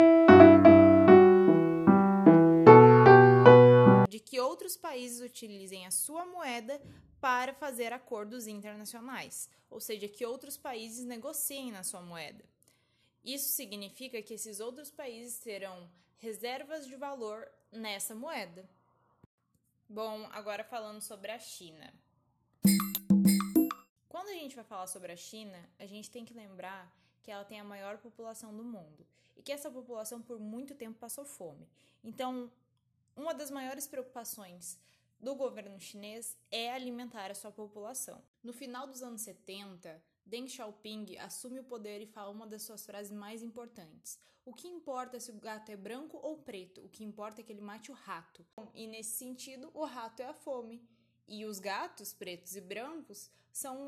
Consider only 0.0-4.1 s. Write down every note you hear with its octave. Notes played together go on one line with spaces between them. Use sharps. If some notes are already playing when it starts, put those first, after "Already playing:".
Already playing: E4
G2 F#4
E4
G2 E4
G3 F#4
E3
G3
E3
B2 A4
B2 G4
B2 B4
G3